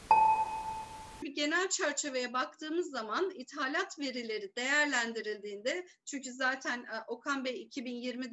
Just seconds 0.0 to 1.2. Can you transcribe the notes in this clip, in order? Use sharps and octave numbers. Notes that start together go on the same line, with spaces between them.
A5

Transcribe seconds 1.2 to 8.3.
bir genel çerçeveye baktığımız zaman ithalat verileri değerlendirildiğinde çünkü zaten e, Okan Bey 2020